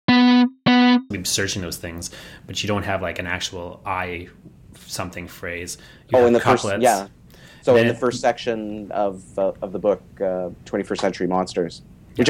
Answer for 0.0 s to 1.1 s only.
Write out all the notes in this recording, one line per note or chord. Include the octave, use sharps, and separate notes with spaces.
B3
B3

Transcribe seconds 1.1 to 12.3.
be searching those things, but you don't have like an actual I something phrase. You oh, in the first, couplets. yeah. So in the first section of uh, of the book, uh, 21st Century Monsters, which